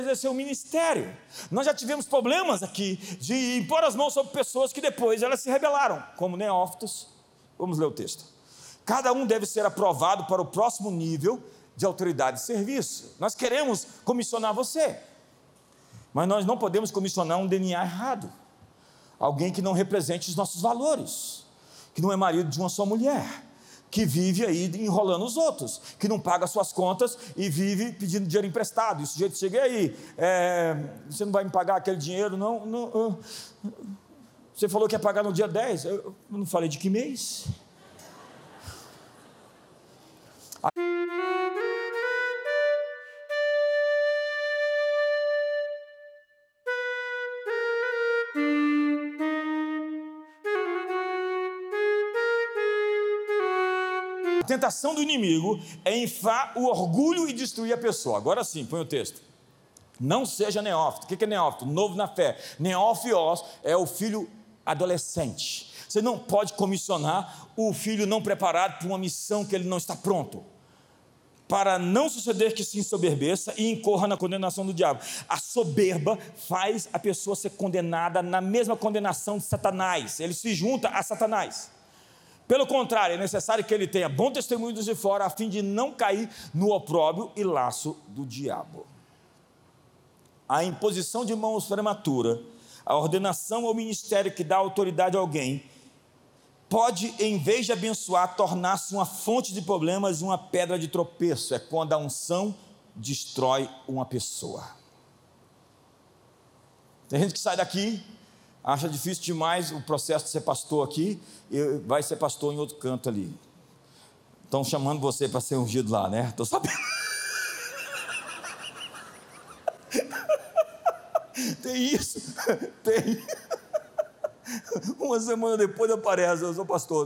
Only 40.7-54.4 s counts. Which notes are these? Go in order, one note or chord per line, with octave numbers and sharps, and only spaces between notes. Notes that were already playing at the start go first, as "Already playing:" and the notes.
F4
F4
F#4
G#4
A#4
A#4
B4
D5
D5
B4
G#4
A#4
B4
A#4
D4
D#4
G#4
F#4
F4
F#4
F#4
G#4
A#4
G#4
G#4
F#4
F4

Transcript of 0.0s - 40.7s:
exercer o ministério. Nós já tivemos problemas aqui de impor as mãos sobre pessoas que depois elas se rebelaram, como neófitos. Vamos ler o texto. Cada um deve ser aprovado para o próximo nível de autoridade de serviço. Nós queremos comissionar você, mas nós não podemos comissionar um DNA errado. Alguém que não represente os nossos valores, que não é marido de uma só mulher que vive aí enrolando os outros, que não paga suas contas e vive pedindo dinheiro emprestado. E o sujeito chega aí, é, você não vai me pagar aquele dinheiro, não, não você falou que ia pagar no dia 10, eu não falei de que mês. A